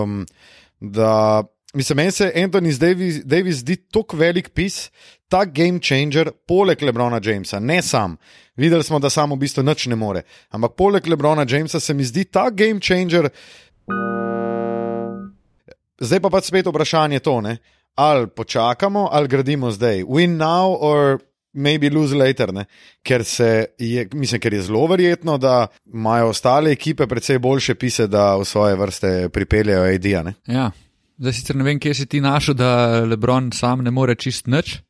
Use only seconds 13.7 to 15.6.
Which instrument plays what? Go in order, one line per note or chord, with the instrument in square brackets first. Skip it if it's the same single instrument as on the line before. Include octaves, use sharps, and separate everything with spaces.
[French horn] A#2 [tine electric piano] G3 D#6 F#6